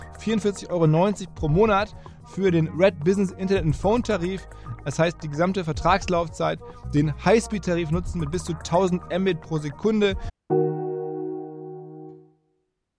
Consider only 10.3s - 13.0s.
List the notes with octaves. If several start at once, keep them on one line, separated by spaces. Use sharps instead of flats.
D#3 F#4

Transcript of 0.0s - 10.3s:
44,90 Euro pro Monat für den Red Business Internet und Phone Tarif. Das heißt, die gesamte Vertragslaufzeit, den Highspeed-Tarif nutzen mit bis zu 1000 Mbit pro Sekunde,